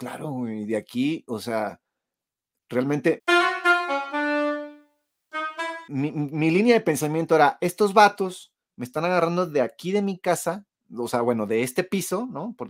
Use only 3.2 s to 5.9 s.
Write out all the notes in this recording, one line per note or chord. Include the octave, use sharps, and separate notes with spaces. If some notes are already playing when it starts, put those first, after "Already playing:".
F4
F#4
F4
C#4
D4
D#4
E4